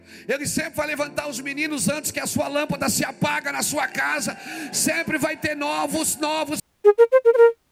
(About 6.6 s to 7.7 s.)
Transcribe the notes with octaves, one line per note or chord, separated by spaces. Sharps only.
G#4
A#4
C5
A#4
C5
A#4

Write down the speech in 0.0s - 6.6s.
Ele sempre vai levantar os meninos antes que a sua lâmpada se apaga na sua casa. Sempre vai ter novos, novos.